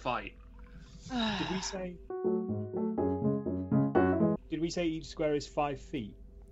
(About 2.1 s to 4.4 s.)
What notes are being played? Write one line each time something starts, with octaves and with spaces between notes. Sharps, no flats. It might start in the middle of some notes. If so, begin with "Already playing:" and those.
Already playing: F#4
F#3 A3
G#2
F#3 A3
F#2 G#4
C#3 G#3
F#2
C#3 G#3
F#2 F#4
E4
E3 G#3